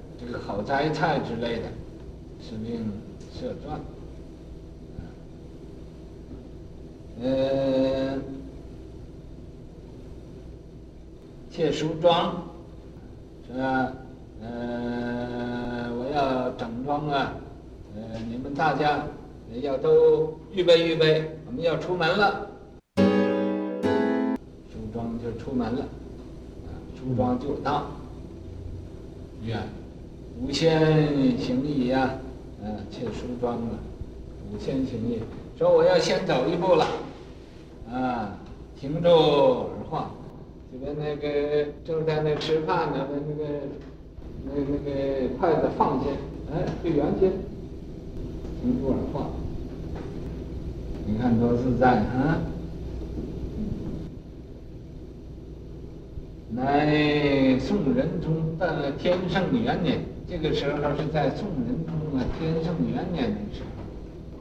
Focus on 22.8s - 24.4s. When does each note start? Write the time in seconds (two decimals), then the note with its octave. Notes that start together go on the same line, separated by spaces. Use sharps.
22.97 G3 B3 D#4 G#4 C#5
23.83 A3 C4 E4 G#4 B4